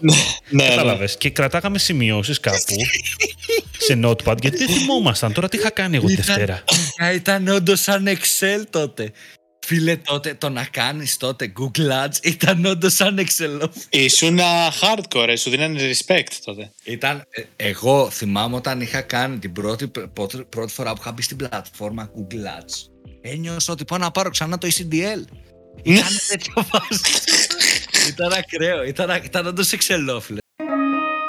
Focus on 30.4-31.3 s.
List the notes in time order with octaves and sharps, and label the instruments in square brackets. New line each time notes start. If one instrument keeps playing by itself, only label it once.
[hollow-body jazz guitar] D#4
[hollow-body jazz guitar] C#4 [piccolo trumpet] D#5
[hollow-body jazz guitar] D#4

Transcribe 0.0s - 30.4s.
Ναι, ναι. Κατάλαβες. Και κρατάγαμε σημειώσεις κάπου σε notepad γιατί δεν θυμόμασταν τώρα τι είχα κάνει εγώ τη Δευτέρα; Α, Ήταν όντως σαν Excel τότε. Φίλε, τότε το να κάνεις τότε Google Ads ήταν όντως σαν Excel. Ήσουν α, hardcore, ε, σου δίνανε respect τότε. Ήταν, ε, εγώ θυμάμαι όταν είχα κάνει την πρώτη, πρώτη, πρώτη φορά που είχα μπει στην πλατφόρμα Google Ads. Ένιωσα ότι πάω να πάρω ξανά το ECDL. Ήταν τέτοιο φάση. ήταν ακραίο. Ήταν, ήταν όντως εξελόφιλο.